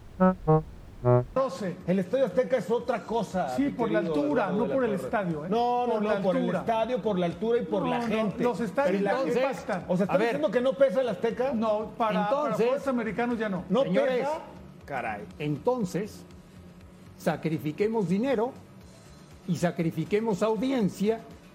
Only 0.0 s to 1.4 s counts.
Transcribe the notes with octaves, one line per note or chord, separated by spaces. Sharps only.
F#3
D#3
B2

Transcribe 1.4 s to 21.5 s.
roce. El Estadio Azteca es otra cosa. Sí, por la altura, no por el estadio, ¿eh? No, no, Por no, la por el altura. estadio, por la altura y por No, la no, gente. los estadios Pero la no gente- impactan. O sea, ¿estás diciendo que no pesa el Azteca? No, para, Entonces- para jugadores americanos ya no. ¿No Señores. pesa? Caray. Entonces, sacrifiquemos dinero y sacrifiquemos audiencia